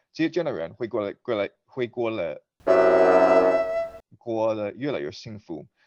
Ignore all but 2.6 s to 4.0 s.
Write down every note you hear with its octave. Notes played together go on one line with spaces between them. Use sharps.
C2 F#2 E5